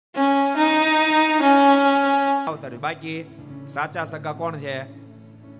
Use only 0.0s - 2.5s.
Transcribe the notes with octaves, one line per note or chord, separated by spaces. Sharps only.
C#4
D#4
C#4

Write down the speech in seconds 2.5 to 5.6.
આવતા રહેજો. બાકી સાચા સગા કોણ છે?